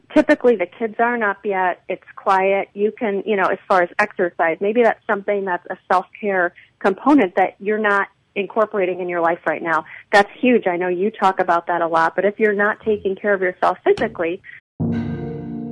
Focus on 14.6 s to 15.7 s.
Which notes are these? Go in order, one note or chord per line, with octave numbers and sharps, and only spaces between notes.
D2 D3 F3 A#3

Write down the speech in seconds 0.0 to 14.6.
typically the kids aren't up yet. It's quiet. You can, you know, as far as exercise, maybe that's something that's a self-care component that you're not incorporating in your life right now. That's huge. I know you talk about that a lot, but if you're not taking care of yourself physically